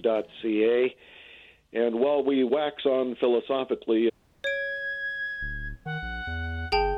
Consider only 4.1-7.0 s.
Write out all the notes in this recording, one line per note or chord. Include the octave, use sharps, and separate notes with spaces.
C#5 G#6 D7
D1
D#3 F#5
A#1
E2
G1 G#4 G5 A5 G6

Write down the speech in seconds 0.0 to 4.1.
dot C-A. And while we wax on philosophically